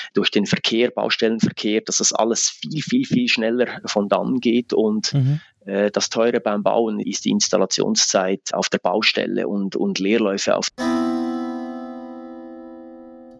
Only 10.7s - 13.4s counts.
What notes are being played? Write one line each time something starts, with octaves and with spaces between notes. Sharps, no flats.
B3 C4 E4